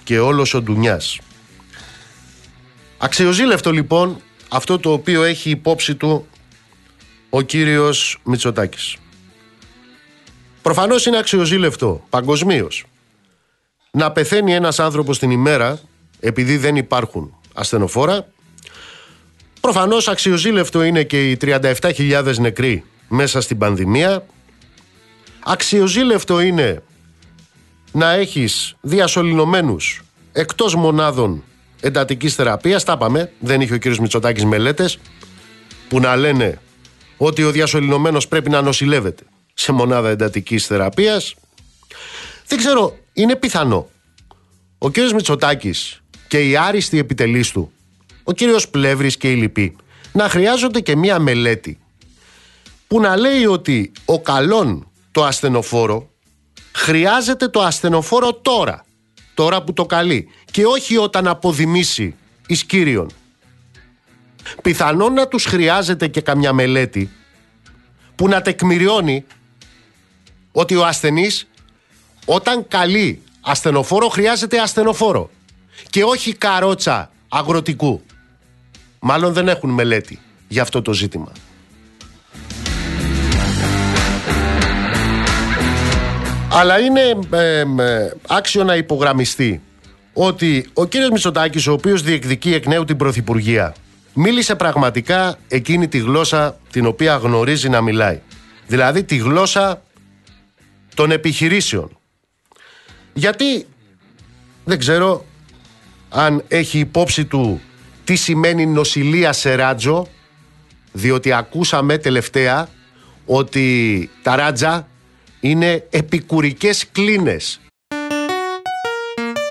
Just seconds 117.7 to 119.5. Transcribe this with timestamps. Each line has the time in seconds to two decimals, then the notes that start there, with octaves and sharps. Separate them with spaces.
117.91 D4
118.11 D4
118.29 F#4
118.66 F#5
118.85 A#4
119.18 A#3
119.36 D5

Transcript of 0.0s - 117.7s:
και όλος ο ντουνιάς. Αξιοζήλευτο λοιπόν αυτό το οποίο έχει υπόψη του ο κύριος Μητσοτάκης. Προφανώς είναι αξιοζήλευτο παγκοσμίως να πεθαίνει ένας άνθρωπος την ημέρα επειδή δεν υπάρχουν ασθενοφόρα. Προφανώς αξιοζήλευτο είναι και οι 37.000 νεκροί μέσα στην πανδημία. Αξιοζήλευτο είναι να έχεις διασωληνωμένους εκτός μονάδων εντατικής θεραπείας. Τα είπαμε, δεν είχε ο κύριος Μητσοτάκης μελέτες που να λένε ότι ο διασωληνωμένος πρέπει να νοσηλεύεται σε μονάδα εντατικής θεραπείας. Δεν ξέρω, είναι πιθανό ο κύριος Μητσοτάκης και οι άριστοι επιτελείς του, ο κύριος Πλεύρης και οι λοιποί, να χρειάζονται και μία μελέτη που να λέει ότι ο καλόν το ασθενοφόρο χρειάζεται το ασθενοφόρο τώρα, τώρα που το καλεί και όχι όταν αποδημήσει εις Κύριον. Πιθανόν να τους χρειάζεται και καμιά μελέτη που να τεκμηριώνει ότι ο ασθενής όταν καλεί ασθενοφόρο χρειάζεται ασθενοφόρο και όχι καρότσα αγροτικού. Μάλλον δεν έχουν μελέτη για αυτό το ζήτημα. Αλλά είναι ε, άξιο να υπογραμμιστεί ότι ο κύριος Μητσοτάκης, ο οποίος διεκδικεί εκ νέου την Πρωθυπουργία, μίλησε πραγματικά εκείνη τη γλώσσα την οποία γνωρίζει να μιλάει. Δηλαδή τη γλώσσα των επιχειρήσεων. Γιατί δεν ξέρω αν έχει υπόψη του τι σημαίνει νοσηλεία σε ράτζο, διότι ακούσαμε τελευταία ότι τα ράτζα είναι επικουρικές κλίνες.